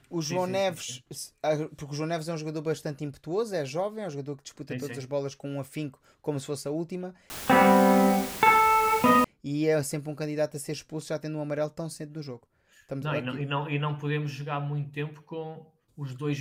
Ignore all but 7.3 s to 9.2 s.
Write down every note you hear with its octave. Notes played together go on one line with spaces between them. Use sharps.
G3 B3 C4
A4
B3 D#5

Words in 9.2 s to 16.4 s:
e é sempre um candidato a ser expulso já tendo um amarelo tão cedo no jogo. Estamos não, e, não, e, não, e não podemos jogar muito tempo com os dois